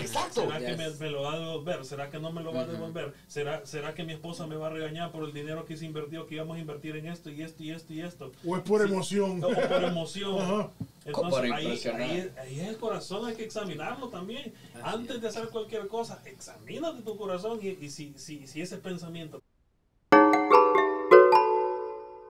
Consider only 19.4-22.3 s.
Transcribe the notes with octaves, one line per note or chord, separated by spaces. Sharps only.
D#4 E4 G#4 C#5 F#5 A#5
F#5
G4 G#4 B4 A5 B5
G4 E5
F#4 A4 B4 C#5
A5 B5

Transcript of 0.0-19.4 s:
Exacto. ¿Será que me, lo va a devolver? ¿Será que no me lo va a devolver? ¿Será, ¿Será que mi esposa me va a regañar por el dinero que se invirtió, que íbamos a invertir en esto y esto y esto y esto? O es por Sí. emoción. O por emoción. Entonces ahí, ahí, ahí es el corazón, hay que examinarlo también. Antes de hacer cualquier cosa, examínate tu corazón y, y si, si, si ese pensamiento